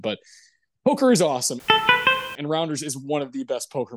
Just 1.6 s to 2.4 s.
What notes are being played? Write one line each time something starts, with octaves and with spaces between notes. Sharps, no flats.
A4
B4
C5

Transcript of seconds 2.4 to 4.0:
and Rounders is one of the best poker